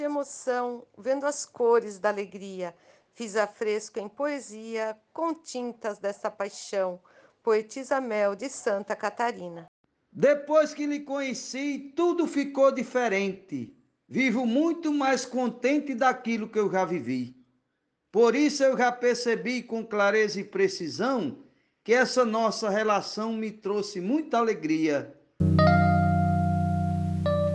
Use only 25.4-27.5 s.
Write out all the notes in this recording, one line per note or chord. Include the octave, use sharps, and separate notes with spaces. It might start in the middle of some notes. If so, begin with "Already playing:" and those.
Already playing: F#2 D#3 F#3
D#5
F5
D5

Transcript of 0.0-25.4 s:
emoção, vendo as cores da alegria. Fiz a fresco em poesia, com tintas dessa paixão. Poetisa Mel de Santa Catarina. Depois que lhe conheci, tudo ficou diferente. Vivo muito mais contente daquilo que eu já vivi. Por isso eu já percebi com clareza e precisão que essa nossa relação me trouxe muita alegria.